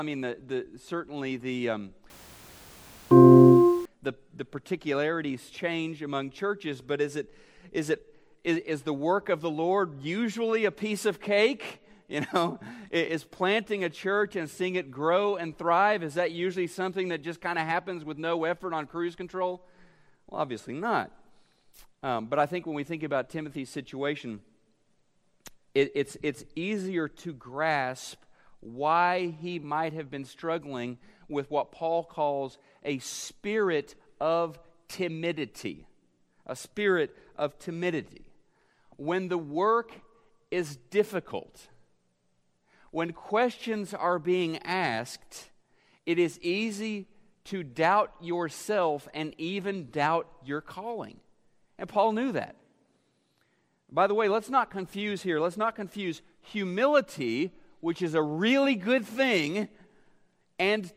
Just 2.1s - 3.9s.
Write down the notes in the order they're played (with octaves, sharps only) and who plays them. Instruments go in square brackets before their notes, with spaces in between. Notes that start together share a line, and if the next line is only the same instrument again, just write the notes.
[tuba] C3 [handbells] F4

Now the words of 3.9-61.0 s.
the, the particularities change among churches, but is it, is, it is, is the work of the Lord usually a piece of cake? You know, is planting a church and seeing it grow and thrive, is that usually something that just kind of happens with no effort on cruise control? Well, obviously not. Um, but I think when we think about Timothy's situation, it, it's, it's easier to grasp why he might have been struggling with what Paul calls a spirit of timidity. A spirit of timidity. When the work is difficult, when questions are being asked, it is easy to doubt yourself and even doubt your calling. And Paul knew that. By the way, let's not confuse here. Let's not confuse humility, which is a really good thing, and